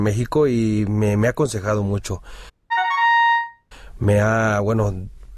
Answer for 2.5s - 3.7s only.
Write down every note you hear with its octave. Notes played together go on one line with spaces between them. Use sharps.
A#5
F#5
A#5
C#6
A#5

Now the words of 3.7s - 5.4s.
Me ha, bueno,